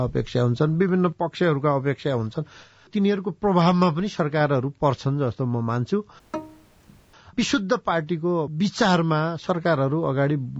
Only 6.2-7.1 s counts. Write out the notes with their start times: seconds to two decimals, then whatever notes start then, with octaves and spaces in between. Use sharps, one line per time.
6.34 D#4